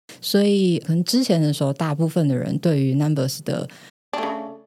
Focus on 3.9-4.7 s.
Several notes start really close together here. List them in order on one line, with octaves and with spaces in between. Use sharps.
D4 A3 C#3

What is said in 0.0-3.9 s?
所以可能之前的时候，大部分的人对于 numbers 的。